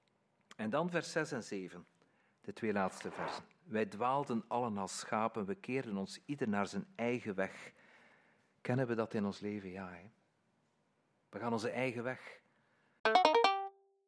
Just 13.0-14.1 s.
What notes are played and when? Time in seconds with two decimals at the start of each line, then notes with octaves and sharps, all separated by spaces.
13.05 A3
13.15 F#4
13.25 D#4
13.34 A#4
13.44 G4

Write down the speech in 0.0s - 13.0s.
En dan vers 6 en 7, de twee laatste versen. Wij dwaalden allen als schapen, we keerden ons ieder naar zijn eigen weg. Kennen we dat in ons leven? Ja. Hè? We gaan onze eigen weg.